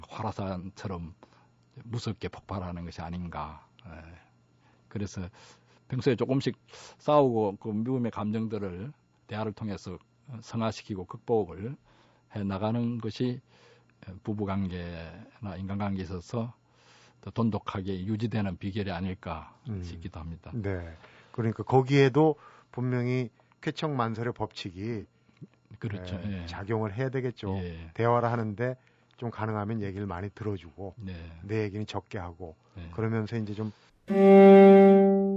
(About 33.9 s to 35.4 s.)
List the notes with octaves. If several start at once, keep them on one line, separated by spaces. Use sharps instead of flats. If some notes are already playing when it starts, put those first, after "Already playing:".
G3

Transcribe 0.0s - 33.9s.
화라산처럼 무섭게 폭발하는 것이 아닌가. 예. 그래서 평소에 조금씩 싸우고 그 미움의 감정들을 대화를 통해서 성화시키고 극복을 해 나가는 것이 부부관계나 인간관계에 있어서 더 돈독하게 유지되는 비결이 아닐까 음. 싶기도 합니다. 네. 그러니까 거기에도 분명히 쾌청만설의 법칙이 그렇죠. 예, 예. 작용을 해야 되겠죠. 예. 대화를 하는데 좀 가능하면 얘기를 많이 들어주고 네. 내 얘기는 적게 하고 네. 그러면서 이제 좀